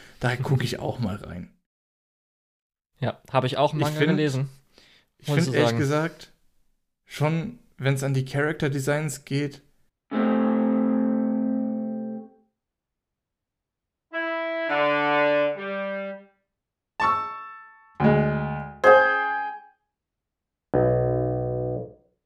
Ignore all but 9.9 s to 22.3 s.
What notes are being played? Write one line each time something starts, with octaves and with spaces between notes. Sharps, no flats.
C3 A3 C4
E4
D3
G3
A5 C#6 E6
D2 G#3
G#4 C5 G5
B1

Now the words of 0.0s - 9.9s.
Daher gucke ich auch mal rein. Ja, habe ich auch Manga find, gelesen. Ich finde ehrlich gesagt, schon, wenn es an die Character Designs geht,